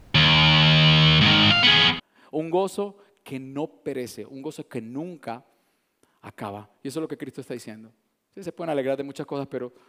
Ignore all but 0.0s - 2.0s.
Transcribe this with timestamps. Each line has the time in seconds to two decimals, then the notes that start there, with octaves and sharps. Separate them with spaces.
0.15 D#2
1.21 G#2 D#3
1.51 F5
1.63 B3 G#4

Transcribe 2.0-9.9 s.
un gozo que no perece, un gozo que nunca acaba. Y eso es lo que Cristo está diciendo. Ustedes se pueden alegrar de muchas cosas, pero